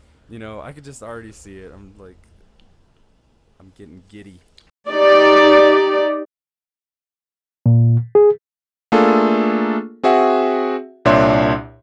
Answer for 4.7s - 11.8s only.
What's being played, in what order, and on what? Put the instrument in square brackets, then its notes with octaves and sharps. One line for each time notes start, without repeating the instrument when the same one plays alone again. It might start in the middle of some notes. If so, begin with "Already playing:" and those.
[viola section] D#4 G4 D5
[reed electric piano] A#2
G#4
[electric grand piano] A3 A#3 D4 F4 G#4 A4
C4 F#4 G#4 E5 F#5
C2 A#2 D4 C#5 E5 C6